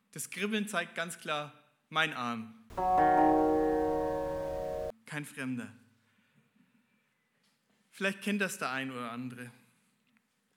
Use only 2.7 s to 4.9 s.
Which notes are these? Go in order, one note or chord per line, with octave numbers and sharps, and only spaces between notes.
F#3
D#3
D#3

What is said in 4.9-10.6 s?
kein Fremder. Vielleicht kennt das der ein oder andere.